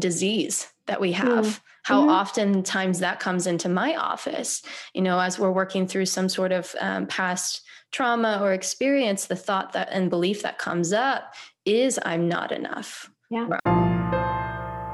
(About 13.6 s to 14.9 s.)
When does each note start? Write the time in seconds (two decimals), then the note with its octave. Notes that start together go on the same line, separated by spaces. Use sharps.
13.65 C2 A#2 F3 F5
14.12 C5